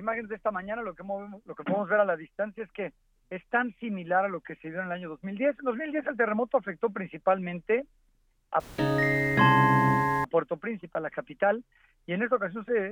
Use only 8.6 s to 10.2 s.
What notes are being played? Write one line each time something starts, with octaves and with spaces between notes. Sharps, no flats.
C#3 D#4
A#6 C7
C2 A5 C6 G#6